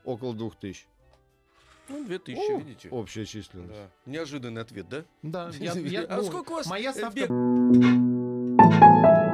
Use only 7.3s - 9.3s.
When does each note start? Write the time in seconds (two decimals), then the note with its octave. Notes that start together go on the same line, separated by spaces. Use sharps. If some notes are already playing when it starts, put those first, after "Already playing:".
Already playing: B2
7.70 B2
8.59 A2 E3 A5
8.82 G#5
9.04 E5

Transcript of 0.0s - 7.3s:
около двух тысяч Ну, 2000, видите. общая численность. Да. Неожиданный ответ, да? Да, я, я- А ну, сколько у вас, Моя э, ставка бегает?